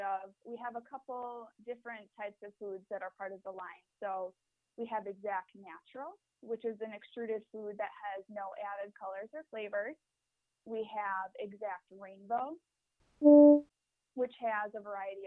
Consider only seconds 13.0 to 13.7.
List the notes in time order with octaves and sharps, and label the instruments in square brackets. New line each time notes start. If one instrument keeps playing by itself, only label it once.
[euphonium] D4